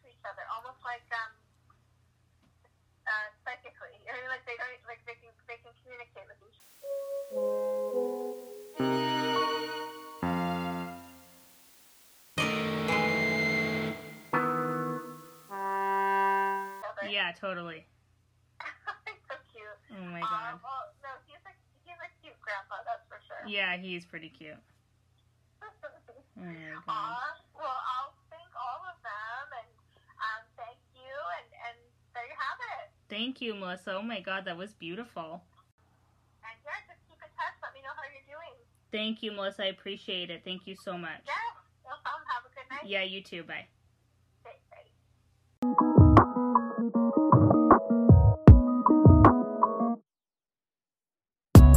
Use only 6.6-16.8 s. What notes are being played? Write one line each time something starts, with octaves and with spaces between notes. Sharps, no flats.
C#5
G#3 C5
B3 G#4 B4
C3 D#4 A#4 F#6
C#6
F2 F5
D#3 A3 A#4 D5 D#5
E3 G#3 C7
D#3 E3 B3
G3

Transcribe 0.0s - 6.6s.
to each other, almost like um uh psychically. I mean, like they don't like they can they can communicate with each